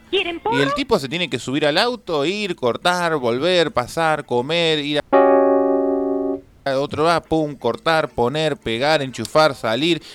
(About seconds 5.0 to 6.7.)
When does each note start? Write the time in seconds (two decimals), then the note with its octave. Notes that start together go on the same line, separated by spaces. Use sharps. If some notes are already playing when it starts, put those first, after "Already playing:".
5.13 C#4 F#4 G4 C#5 D#5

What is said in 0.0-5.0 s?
Y el tipo se tiene que subir al auto, ir, cortar, volver, pasar, comer, ir